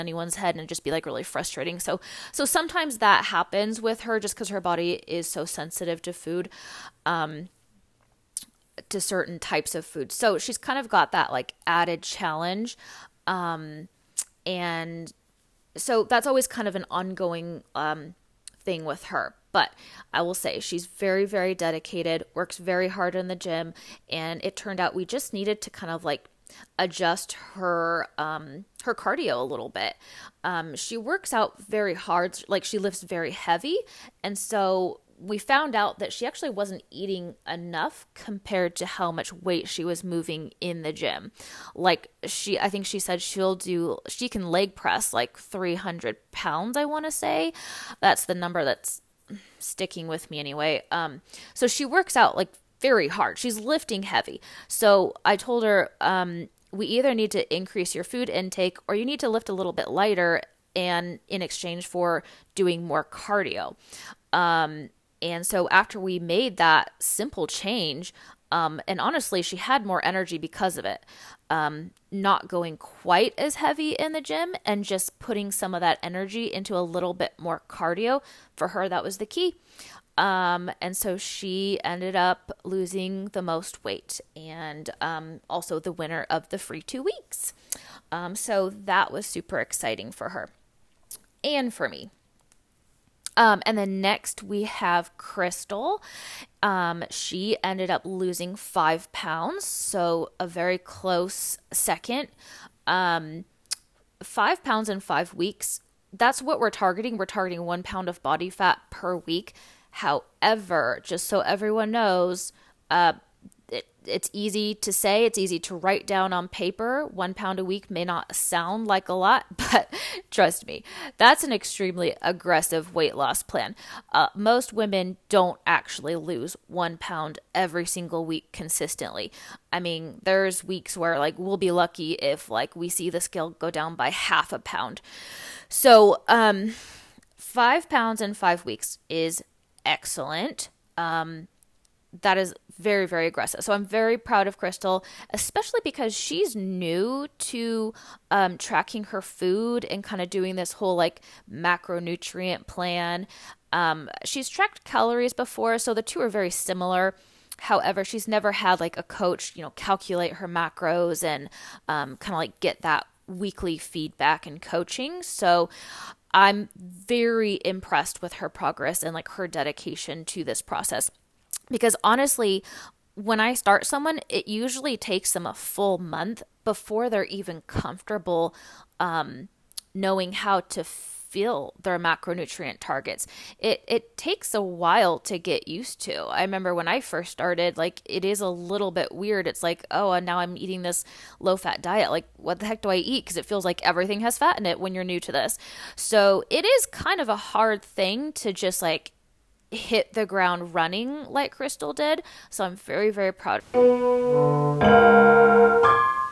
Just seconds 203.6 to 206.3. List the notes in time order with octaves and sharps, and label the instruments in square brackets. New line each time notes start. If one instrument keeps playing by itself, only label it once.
[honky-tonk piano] B3
[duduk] D3
[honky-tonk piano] C#2 F#7 [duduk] A#4
[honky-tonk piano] C6 D6 G#6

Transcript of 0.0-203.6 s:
anyone's head and just be like really frustrating. So, so sometimes that happens with her just because her body is so sensitive to food. Um, to certain types of food. So she's kind of got that like added challenge. Um, and so that's always kind of an ongoing um, thing with her. But I will say she's very, very dedicated, works very hard in the gym, and it turned out we just needed to kind of like adjust her um, her cardio a little bit. Um, she works out very hard, like she lifts very heavy, and so we found out that she actually wasn't eating enough compared to how much weight she was moving in the gym. Like she, I think she said she'll do, she can leg press like 300 pounds, I want to say. That's the number that's sticking with me anyway. Um, so she works out like very hard. She's lifting heavy. So I told her, um, we either need to increase your food intake or you need to lift a little bit lighter and in exchange for doing more cardio. Um, and so after we made that simple change, um, and honestly, she had more energy because of it. Um, not going quite as heavy in the gym and just putting some of that energy into a little bit more cardio. For her, that was the key. Um, and so she ended up losing the most weight and um, also the winner of the free two weeks. Um, so that was super exciting for her and for me. Um, and then next we have Crystal. Um, she ended up losing five pounds, so a very close second. Um, five pounds in five weeks. That's what we're targeting. We're targeting one pound of body fat per week. However, just so everyone knows, uh, it's easy to say, it's easy to write down on paper. One pound a week may not sound like a lot, but trust me, that's an extremely aggressive weight loss plan. Uh, most women don't actually lose one pound every single week consistently. I mean, there's weeks where like we'll be lucky if like we see the scale go down by half a pound. So, um, five pounds in five weeks is excellent. Um, that is very very aggressive. So i'm very proud of crystal especially because she's new to um, tracking her food and kind of doing this whole like macronutrient plan. Um, she's tracked calories before so the two are very similar. However she's never had like a coach you know calculate her macros and um, kind of like get that weekly feedback and coaching. So i'm very impressed with her progress and like her dedication to this process because honestly, when I start someone, it usually takes them a full month before they're even comfortable um, knowing how to fill their macronutrient targets. It it takes a while to get used to. I remember when I first started, like it is a little bit weird. It's like, oh, and now I'm eating this low fat diet. Like, what the heck do I eat? Because it feels like everything has fat in it when you're new to this. So it is kind of a hard thing to just like hit the ground running like Crystal did. So I'm very, very proud